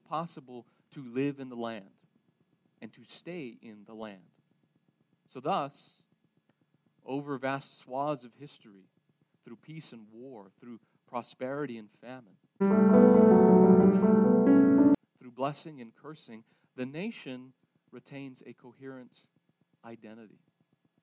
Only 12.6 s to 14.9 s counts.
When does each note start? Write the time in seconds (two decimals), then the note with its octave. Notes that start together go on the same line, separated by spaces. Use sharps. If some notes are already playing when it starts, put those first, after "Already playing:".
Already playing: G3
12.70 A3
12.89 A3
12.93 B3
13.14 A3
13.31 F#3
13.48 F#3
13.63 G3
13.80 G3
14.02 A3
14.24 B3
14.47 C#4
14.78 D4